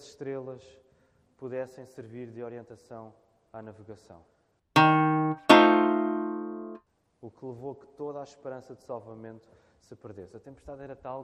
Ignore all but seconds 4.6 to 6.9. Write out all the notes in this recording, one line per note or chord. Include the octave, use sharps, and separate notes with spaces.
D#3
A3 D#4 F4 C5